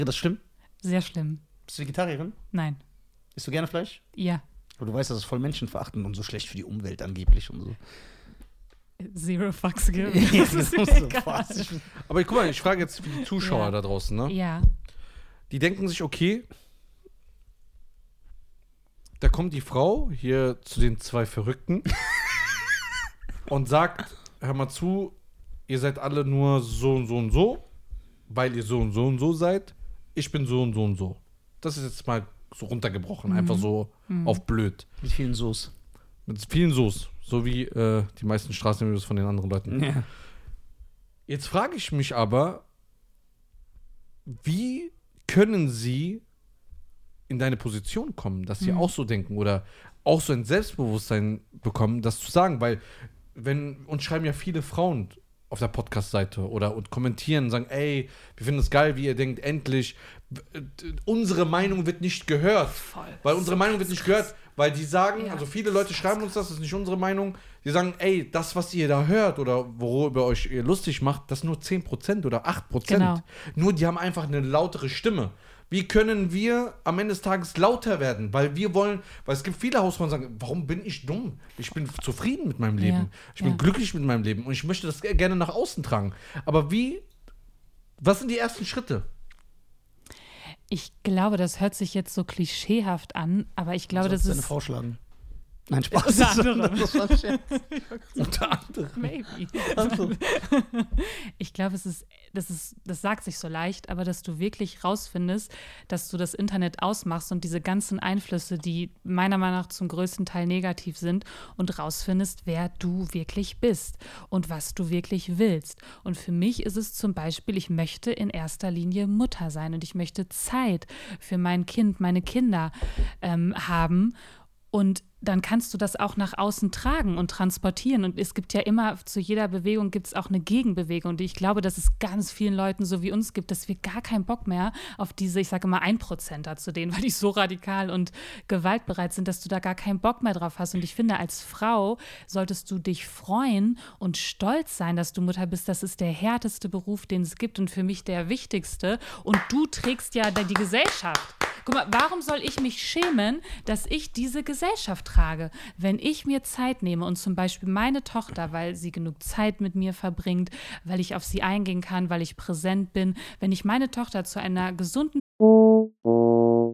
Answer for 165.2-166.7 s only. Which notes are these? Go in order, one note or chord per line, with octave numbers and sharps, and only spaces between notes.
A3
A#2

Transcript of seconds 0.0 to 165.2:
das schlimm? Sehr schlimm. Bist du Vegetarierin? Nein. Isst du gerne Fleisch? Ja. Aber du weißt, das ist voll menschenverachtend und so schlecht für die Umwelt angeblich und so. Zero fucks given. Ja, Das ist egal. Aber guck mal, ich frage jetzt für die Zuschauer Ja. da draußen, ne? Ja. Die denken sich, okay, da kommt die Frau hier zu den zwei Verrückten und sagt, hör mal zu, ihr seid alle nur so und so und so, weil ihr so und so und so seid. Ich bin so und so und so. Das ist jetzt mal so runtergebrochen, einfach so auf blöd. Mit vielen Soße. Mit vielen Soß, so wie äh, die meisten Straßenvideos von den anderen Leuten. Ja. Jetzt frage ich mich aber, wie können sie in deine Position kommen, dass sie auch so denken oder auch so ein Selbstbewusstsein bekommen, das zu sagen, weil wenn uns schreiben ja viele Frauen auf der Podcast-Seite oder und kommentieren und sagen, ey, wir finden es geil, wie ihr denkt, endlich, unsere Meinung wird nicht gehört. Voll. Weil unsere Meinung wird nicht gehört, weil die sagen, Ja. also viele Leute schreiben uns das, das ist nicht unsere Meinung. Die sagen, ey, das, was ihr da hört oder worüber euch ihr lustig macht, das ist nur 10% oder 8%. Genau. Nur die haben einfach eine lautere Stimme. Wie können wir am Ende des Tages lauter werden? Weil wir wollen, weil es gibt viele Hausfrauen, die sagen, warum bin ich dumm? Ich bin zufrieden mit meinem Leben. Ja, Ich bin ja. glücklich mit meinem Leben und ich möchte das gerne nach außen tragen. Aber wie, was sind die ersten Schritte? Ich glaube, das hört sich jetzt so klischeehaft an, aber ich glaube, das deine ist. Frau schlagen. Nein, Spaß. Unter anderem. Unter anderem. Maybe. Ich glaube, es ist, das ist, das sagt sich so leicht, aber dass du wirklich rausfindest, dass du das Internet ausmachst und diese ganzen Einflüsse, die meiner Meinung nach zum größten Teil negativ sind, und rausfindest, wer du wirklich bist und was du wirklich willst. Und für mich ist es zum Beispiel, ich möchte in erster Linie Mutter sein und ich möchte Zeit für mein Kind, meine Kinder ähm, haben. Und dann kannst du das auch nach außen tragen und transportieren. Und es gibt ja immer, zu jeder Bewegung gibt es auch eine Gegenbewegung. Und ich glaube, dass es ganz vielen Leuten so wie uns gibt, dass wir gar keinen Bock mehr auf diese, ich sage mal, Einprozenter zu denen, weil die so radikal und gewaltbereit sind, dass du da gar keinen Bock mehr drauf hast. Und ich finde, als Frau solltest du dich freuen und stolz sein, dass du Mutter bist. Das ist der härteste Beruf, den es gibt und für mich der wichtigste. Und du trägst ja die Gesellschaft. Guck mal, warum soll ich mich schämen, dass ich diese Gesellschaft trage? Wenn ich mir Zeit nehme und zum Beispiel meine Tochter, weil sie genug Zeit mit mir verbringt, weil ich auf sie eingehen kann, weil ich präsent bin, wenn ich meine Tochter zu einer gesunden